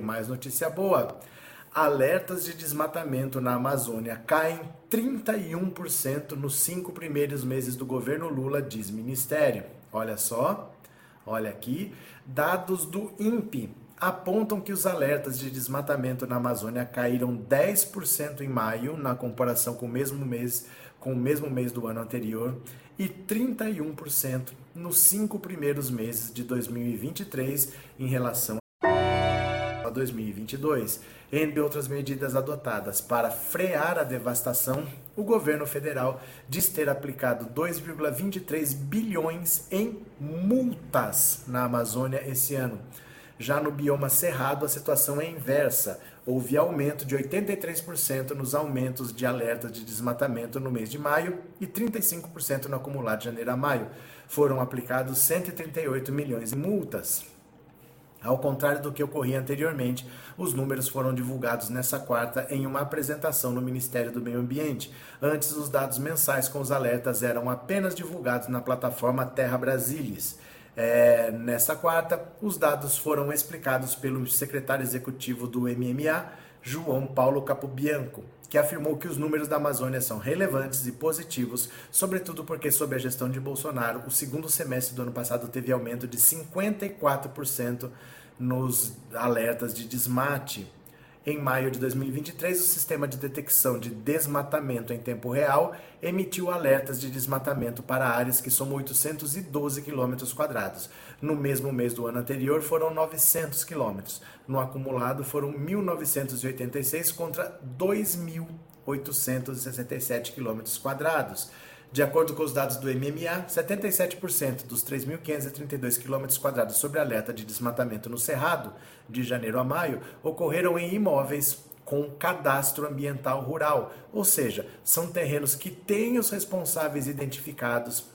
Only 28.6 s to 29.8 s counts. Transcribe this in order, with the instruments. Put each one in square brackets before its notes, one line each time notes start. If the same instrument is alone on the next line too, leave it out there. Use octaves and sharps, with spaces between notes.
[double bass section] B1 F#2 [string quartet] E4 D5 F#5 [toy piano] F#4 E5 A#5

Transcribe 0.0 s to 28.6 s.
mais notícia boa. Alertas de desmatamento na Amazônia caem 31% nos cinco primeiros meses do governo Lula, diz Ministério. Olha só, olha aqui, dados do INPE apontam que os alertas de desmatamento na Amazônia caíram 10% em maio, na comparação com o mesmo mês, com o mesmo mês do ano anterior, e 31% nos cinco primeiros meses de 2023 em relação